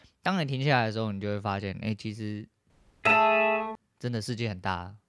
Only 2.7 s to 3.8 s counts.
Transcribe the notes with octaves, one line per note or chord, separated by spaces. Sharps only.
A3 G#4 E5 A5